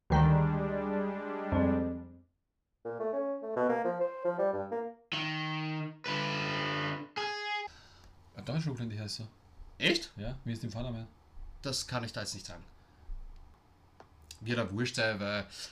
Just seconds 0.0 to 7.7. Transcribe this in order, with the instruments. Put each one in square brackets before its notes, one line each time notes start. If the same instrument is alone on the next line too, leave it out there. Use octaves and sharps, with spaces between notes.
[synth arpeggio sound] D2 D#3 [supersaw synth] G3 G#3 D4
[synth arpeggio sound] F2
[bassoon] A#2
A3
C#4
A3
B2
A#3
F3
C5
F3
G3
G2
A#3
[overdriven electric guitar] D#3
D3 B4
G#4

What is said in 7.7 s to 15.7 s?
Ah, da schon ein Kollege, der heißt so. Echt? Ja, wie ist dem Vorname? Das kann ich da jetzt nicht sagen. Wird da wurscht sein, weil